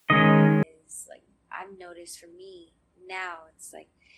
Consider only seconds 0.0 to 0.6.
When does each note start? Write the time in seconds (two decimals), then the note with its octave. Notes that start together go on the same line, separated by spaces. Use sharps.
0.10 D#3 G#3 C#4 D#5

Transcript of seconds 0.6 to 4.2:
as like I've noticed for me now it's like